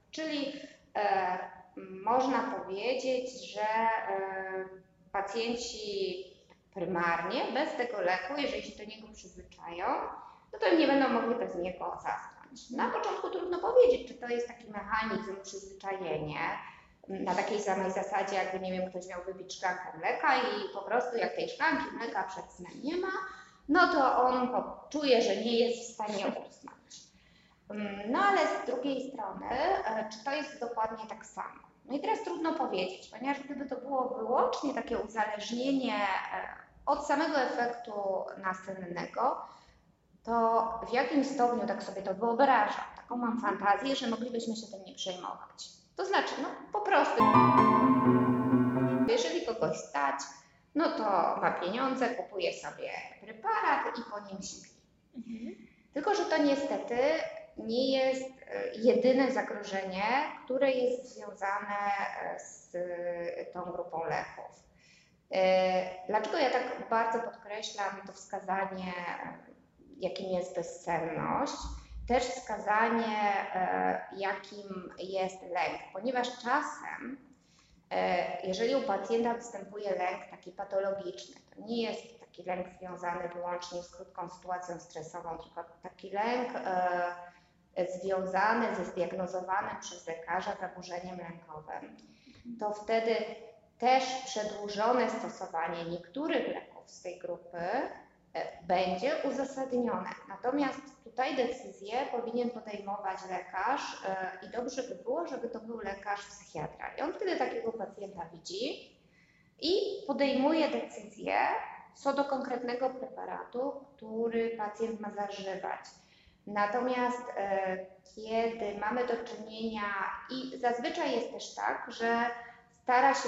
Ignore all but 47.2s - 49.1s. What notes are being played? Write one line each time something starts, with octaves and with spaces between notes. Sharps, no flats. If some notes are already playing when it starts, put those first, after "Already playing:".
Already playing: A3 C4 G#5 A5 B5 C6
B2 B5 D6
A3 A5 C6
C4
B2
B2
B2
C3